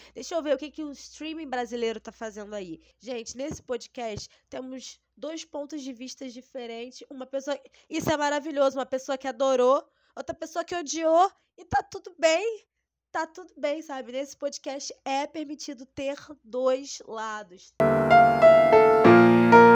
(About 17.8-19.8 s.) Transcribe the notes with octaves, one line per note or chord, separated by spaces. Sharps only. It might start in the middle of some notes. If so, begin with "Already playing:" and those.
Already playing: E2 D3 G3 A#3 E5
F5
E5
A4
A#2 F3 A#3
A#4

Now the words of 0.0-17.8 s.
Deixa eu ver o que que o streaming brasileiro tá fazendo aí. Gente, nesse podcast temos dois pontos de vista diferentes. Uma pessoa. Isso é maravilhoso. Uma pessoa que adorou, outra pessoa que odiou. E tá tudo bem tá tudo bem, sabe? Nesse podcast é permitido ter dois lados.